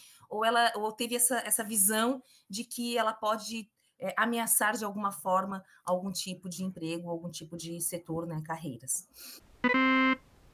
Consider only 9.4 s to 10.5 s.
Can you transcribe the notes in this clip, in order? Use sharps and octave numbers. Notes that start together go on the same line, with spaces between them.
B3
B4
C4